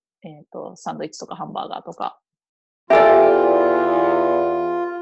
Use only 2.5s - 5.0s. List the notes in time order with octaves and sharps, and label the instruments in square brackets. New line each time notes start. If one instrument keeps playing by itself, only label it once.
[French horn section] E2 [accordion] F4 [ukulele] G4 A4 D5 [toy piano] E5 G#5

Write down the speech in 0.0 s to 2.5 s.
えっ、と、サンドイッチとかハンバーガーとか